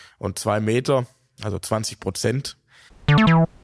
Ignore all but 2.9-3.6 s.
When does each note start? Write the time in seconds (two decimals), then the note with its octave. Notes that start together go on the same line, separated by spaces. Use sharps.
3.08 D3
3.18 A3
3.27 E3